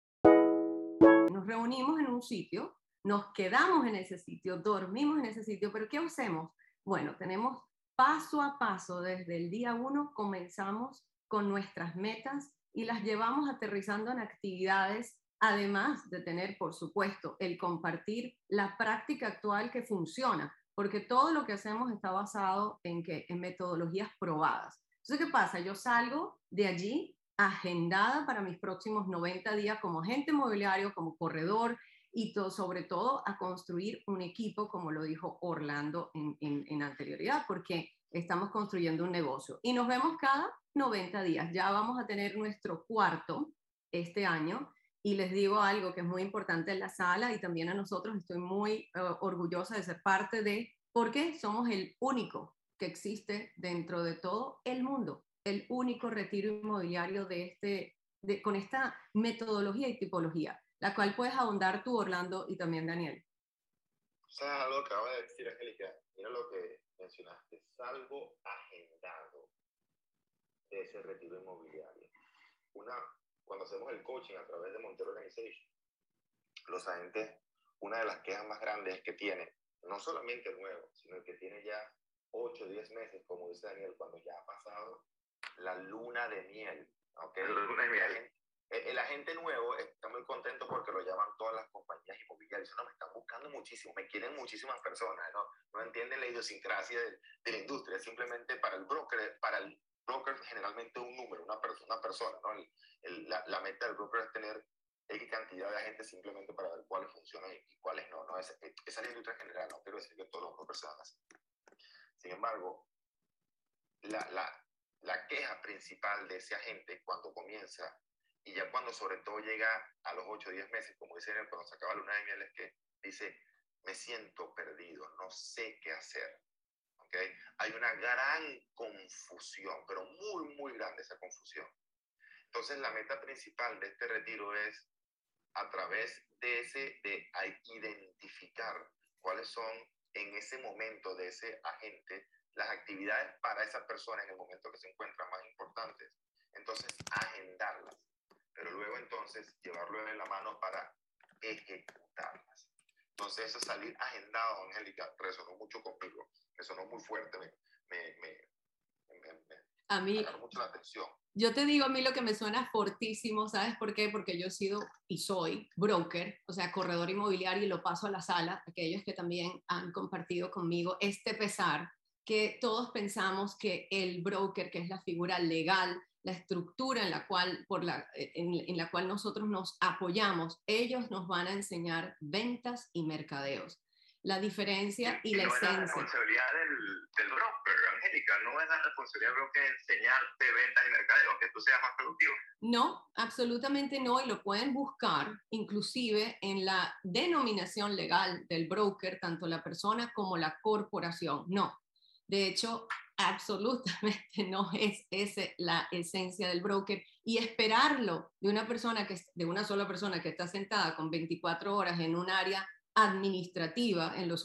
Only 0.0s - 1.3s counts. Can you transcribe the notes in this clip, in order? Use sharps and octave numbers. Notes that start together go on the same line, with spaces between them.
E4 G#4 B4 D#5 F#5
E4 A4 C#5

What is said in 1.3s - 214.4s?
Nos reunimos en un sitio, nos quedamos en ese sitio, dormimos en ese sitio, pero ¿qué hacemos? Bueno, tenemos paso a paso, desde el día uno comenzamos con nuestras metas y las llevamos aterrizando en actividades, además de tener, por supuesto, el compartir la práctica actual que funciona, porque todo lo que hacemos está basado en, que, en metodologías probadas. Entonces, ¿qué pasa? Yo salgo de allí agendada para mis próximos 90 días como agente inmobiliario, como corredor y sobre todo a construir un equipo, como lo dijo Orlando en, en anterioridad, porque estamos construyendo un negocio. Y nos vemos cada 90 días. Ya vamos a tener nuestro cuarto este año. Y les digo algo que es muy importante en la sala y también a nosotros. Estoy muy eh, orgullosa de ser parte de, porque somos el único que existe dentro de todo el mundo, el único retiro inmobiliario de este, de, con esta metodología y tipología, la cual puedes ahondar tú, Orlando, y también Daniel. O sea, algo que acaba de decir Angélica, mira lo que mencionaste, salvo agendado de ese retiro inmobiliario. Una, cuando hacemos el coaching a través de Montero Organization, los agentes, una de las quejas más grandes que tiene, no solamente el nuevo, sino el que tiene ya 8 o 10 meses, como dice Daniel, cuando ya ha pasado la luna de miel. ¿okay? La luna de miel. El, agente nuevo está muy contento porque lo llaman todas las compañías inmobiliarias. No, me están buscando muchísimo, me quieren muchísimas personas, ¿no? No entienden la idiosincrasia de, de la industria. Simplemente para el broker, para el broker generalmente un número, una, persona, una persona, ¿no? El, la, la, meta del broker es tener X cantidad de agentes simplemente para ver cuáles funcionan y, cuáles no, ¿no? Es, esa es la industria general, no quiero decir que todos los brokers sean así. Sin embargo, la, la, la queja principal de ese agente cuando comienza y ya cuando sobre todo llega a los 8 o 10 meses, como dice él, cuando se acaba la luna de miel, es que dice, me siento perdido, no sé qué hacer. ¿Okay? Hay una gran confusión, pero muy, muy grande esa confusión. Entonces la meta principal de este retiro es a través de ese, de identificar cuáles son en ese momento de ese agente las actividades para esa persona en el momento que se encuentran más importantes. Entonces, agendarlas, pero luego entonces llevarlo en la mano para ejecutarlas. Entonces, eso salir agendado, Angélica, resonó mucho conmigo, resonó muy fuerte, me, me, me, me a mí, mucho la atención. Yo te digo a mí lo que me suena fortísimo, ¿sabes por qué? Porque yo he sido y soy broker, o sea, corredor inmobiliario y lo paso a la sala, aquellos que también han compartido conmigo este pesar que todos pensamos que el broker, que es la figura legal, la estructura en la cual, por la, en, en, la cual nosotros nos apoyamos, ellos nos van a enseñar ventas y mercadeos. La diferencia y, y la no esencia. Es la responsabilidad del, del, broker, Angélica, no es la responsabilidad del broker enseñarte ventas y mercadeos, que tú seas más productivo. No, absolutamente no, y lo pueden buscar inclusive en la denominación legal del broker, tanto la persona como la corporación. No, de hecho, absolutamente no es esa la esencia del broker y esperarlo de una persona que de una sola persona que está sentada con 24 horas en un área administrativa en los